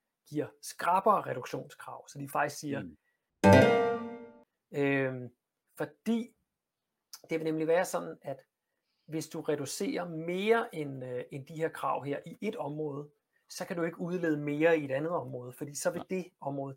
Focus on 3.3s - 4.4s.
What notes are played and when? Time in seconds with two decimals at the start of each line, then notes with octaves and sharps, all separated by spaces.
3.44 G2
3.53 C3
3.62 A#3